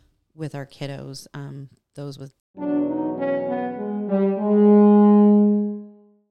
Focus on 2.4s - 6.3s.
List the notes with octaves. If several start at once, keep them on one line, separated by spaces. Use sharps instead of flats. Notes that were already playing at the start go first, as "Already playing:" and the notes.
E2 B2 F#3 D4
D#4
C#4
B3
G#3
G3
G#3